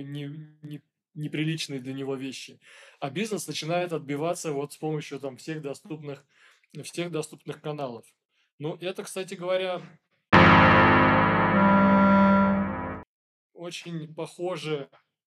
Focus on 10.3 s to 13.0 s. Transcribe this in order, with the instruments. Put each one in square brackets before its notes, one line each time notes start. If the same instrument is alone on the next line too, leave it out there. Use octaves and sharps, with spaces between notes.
[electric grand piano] G#1 F2
[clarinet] G3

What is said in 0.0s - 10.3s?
не, не, неприличные для него вещи, а бизнес начинает отбиваться вот с помощью там всех доступных всех доступных каналов. Ну, это, кстати говоря,